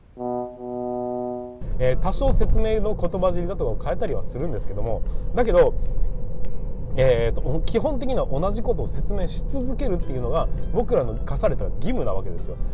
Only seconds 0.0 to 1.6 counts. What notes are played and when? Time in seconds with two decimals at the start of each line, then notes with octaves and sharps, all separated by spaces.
0.18 B2
0.56 B2